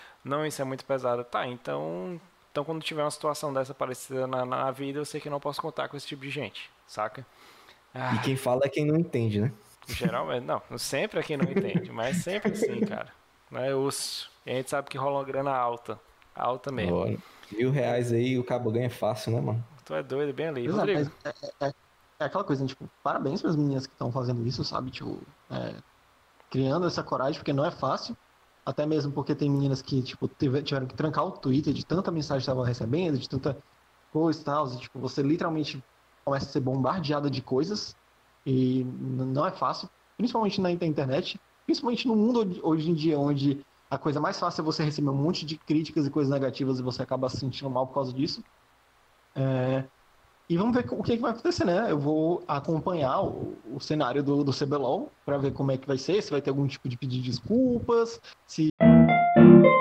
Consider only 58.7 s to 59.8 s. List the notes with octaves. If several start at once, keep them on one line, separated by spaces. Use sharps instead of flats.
E2 E3 A#3 E5
F5
G2 E3 A#3 F4 D5
C5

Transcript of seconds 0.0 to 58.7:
Não, isso é muito pesado. Tá, então. Então quando tiver uma situação dessa parecida na, na vida, eu sei que não posso contar com esse tipo de gente, saca? Ah. E quem fala é quem não entende, né? Geralmente, não, sempre aqui não entende, mas sempre assim, cara. Não é osso. E a gente sabe que rola uma grana alta. Alta mesmo. Olha, mil reais aí o cabo ganha fácil, né, mano? Tu é doido, bem ali. Exato, Rodrigo. É, é, é, aquela coisa, tipo, parabéns para as meninas que estão fazendo isso, sabe? Tipo, é, criando essa coragem, porque não é fácil. Até mesmo porque tem meninas que, tipo, tiveram que trancar o Twitter de tanta mensagem que estavam recebendo, de tanta coisa e tal. E, tipo, você literalmente começa a ser bombardeada de coisas e não é fácil, principalmente na internet, principalmente no mundo hoje em dia, onde a coisa mais fácil é você receber um monte de críticas e coisas negativas e você acaba se sentindo mal por causa disso. É, e vamos ver o que, que, vai acontecer, né? Eu vou acompanhar o, o cenário do, do CBLOL para ver como é que vai ser, se vai ter algum tipo de pedido de desculpas, se